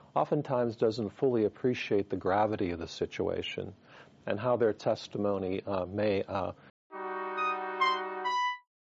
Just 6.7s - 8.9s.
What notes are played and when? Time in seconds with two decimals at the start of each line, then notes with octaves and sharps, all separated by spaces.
6.92 G3 D#4 F#4
7.36 D#6
7.80 C6
8.24 B5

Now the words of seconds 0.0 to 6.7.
oftentimes doesn't fully appreciate the gravity of the situation and how their testimony may uh,